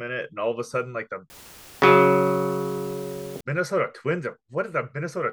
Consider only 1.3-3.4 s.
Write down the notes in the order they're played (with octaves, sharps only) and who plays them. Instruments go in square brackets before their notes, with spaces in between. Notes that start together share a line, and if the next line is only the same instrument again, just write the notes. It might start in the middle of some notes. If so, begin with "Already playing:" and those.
[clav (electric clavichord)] C#3 F#3